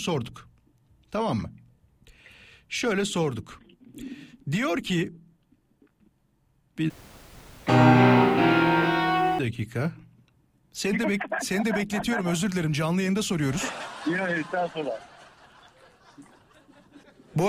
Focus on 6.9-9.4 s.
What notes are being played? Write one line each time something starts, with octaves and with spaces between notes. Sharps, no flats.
B2 D#3 G4
D#3 F#3
E3 F3 A#4
F#4